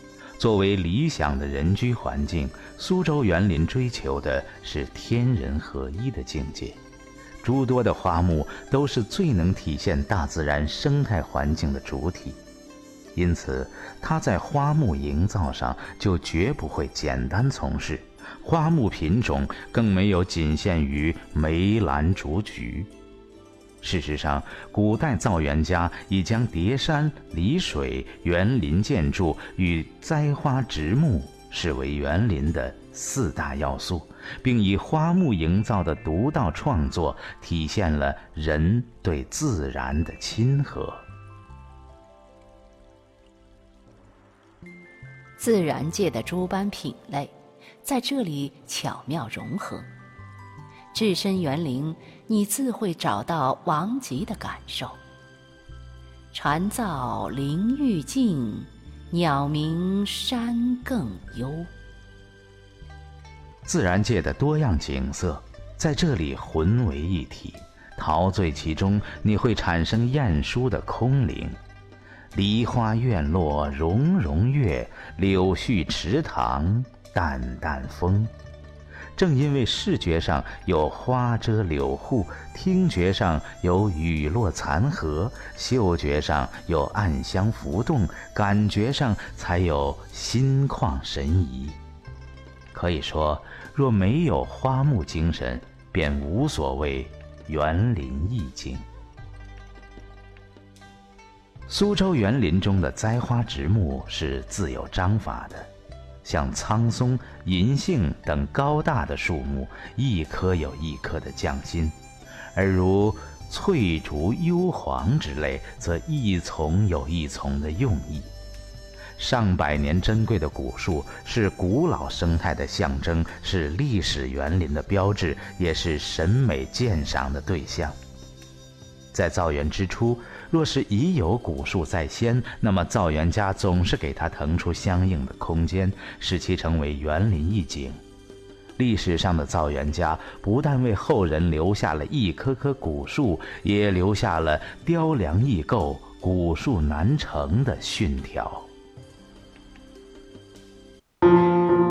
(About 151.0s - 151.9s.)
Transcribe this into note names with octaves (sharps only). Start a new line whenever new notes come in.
F3
F3